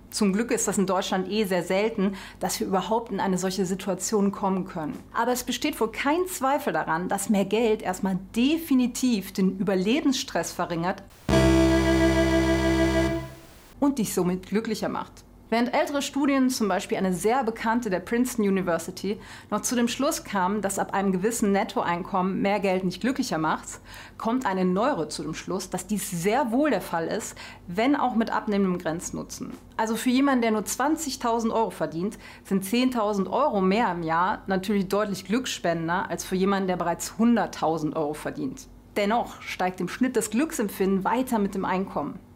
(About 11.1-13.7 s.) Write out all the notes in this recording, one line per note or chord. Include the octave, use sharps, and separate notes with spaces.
C2 E4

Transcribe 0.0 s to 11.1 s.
Zum Glück ist das in Deutschland eh sehr selten, dass wir überhaupt in eine solche Situation kommen können. Aber es besteht wohl kein Zweifel daran, dass mehr Geld erstmal definitiv den Überlebensstress verringert